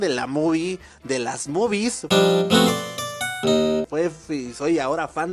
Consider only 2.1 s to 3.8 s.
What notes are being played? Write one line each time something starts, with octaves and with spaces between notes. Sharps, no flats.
F3 G3 D4 D#4
F3 A3 B3 C4 F#4
D5 C6
D5
F#5
D#2 D#4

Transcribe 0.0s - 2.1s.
de la movie, de las movies.